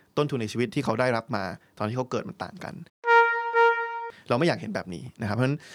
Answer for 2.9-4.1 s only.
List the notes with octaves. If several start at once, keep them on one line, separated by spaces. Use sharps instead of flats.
A#4
A#4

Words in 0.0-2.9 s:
ต้นทุนในชีวิตที่เขาได้รับมาตอนที่เขาเกิดมันต่างกัน